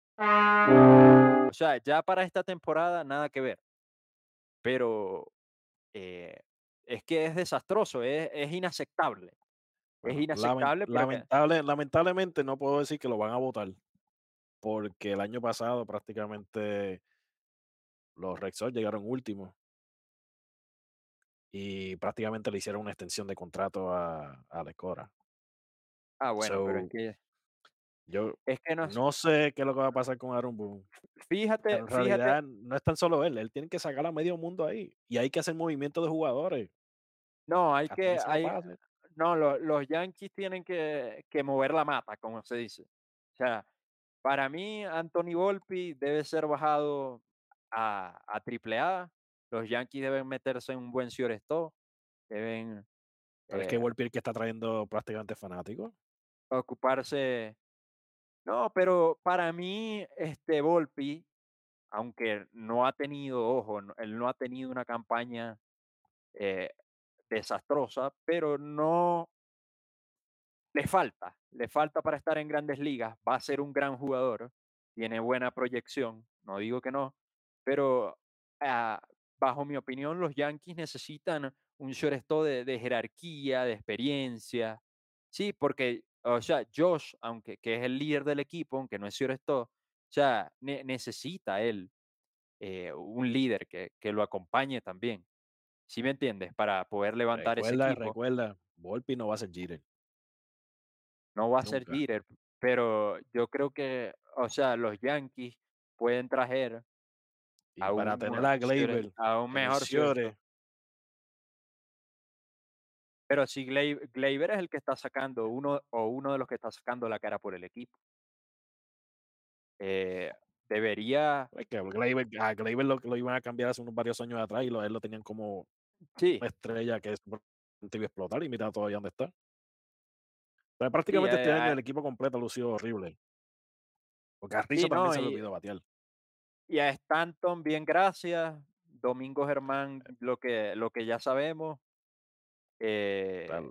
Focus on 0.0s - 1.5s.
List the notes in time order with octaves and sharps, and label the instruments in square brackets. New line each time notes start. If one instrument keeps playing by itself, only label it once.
[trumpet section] G#3
[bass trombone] C3 [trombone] D4 [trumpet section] G#4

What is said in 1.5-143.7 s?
O sea, ya para esta temporada nada que ver. Pero eh, es que es desastroso, es, es inaceptable. bueno, es inaceptable, lamentable, lamentablemente no puedo decir que lo van a votar. Porque el año pasado prácticamente los Red Sox llegaron últimos. Y prácticamente le hicieron una extensión de contrato a, a Alex Cora. Ah, bueno, pero es que, Yo es que no, sé qué es lo que va a pasar con Aaron Boone. fíjate, en fíjate, realidad no es tan solo él, él tiene que sacar a medio mundo ahí. Y hay que hacer movimientos de jugadores. no, hay que, hay, no, lo- los Yankees tienen que, que mover la mata, como se dice. O sea, para mí, Anthony Volpi debe ser bajado a, a AAA. Los Yankees deben meterse en un buen shortstop. Deben Pero es que eh, Volpi el que está trayendo prácticamente fanáticos. ocuparse. No, pero para mí, este Volpi, aunque no ha tenido, ojo, no- él no ha tenido una campaña eh, desastrosa, pero no le falta, le falta para estar en grandes ligas. Va a ser un gran jugador, tiene buena proyección, no digo que no, pero ah, bajo mi opinión, los Yankees necesitan un shortstop de, de jerarquía, de experiencia. Sí, porque, o sea, Josh, aunque que es el líder del equipo, aunque no es shortstop, sea, ne- necesita él eh, un líder que, que lo acompañe también. ¿Sí me entiendes? Para poder levantar ese Recuerda, equipo. recuerda, Volpi no va a ser Jeter. No va a ser Nunca. Jeter, pero yo creo que, o sea, los Yankees pueden traer Y a para un, tener a Gleyber, a un mejor. Pero si Gley- Gleyber es el que está sacando uno o uno de los que está sacando la cara por el equipo. Eh, debería, es que Gleyber, a Gleyber lo, lo iban a cambiar hace unos varios años atrás y lo, él lo tenían como sí, una estrella que supuestamente iba a explotar y mira todavía dónde está. Pero prácticamente este eh, año el equipo completo lució horrible. Porque sí, también no, se le olvidó batear. y a Stanton, bien gracias. Domingo Germán, lo que, lo que ya sabemos. Eh,